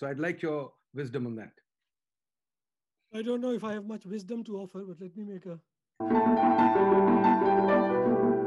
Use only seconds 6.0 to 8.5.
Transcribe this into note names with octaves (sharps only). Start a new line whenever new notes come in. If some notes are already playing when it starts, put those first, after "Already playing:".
Already playing: A2
A3 A5
A3
G5
A2
A2 A5
G3
G3
A2
A2 A5
G3 G5
G3
D5
A2
B2 B4
A3
G4
A3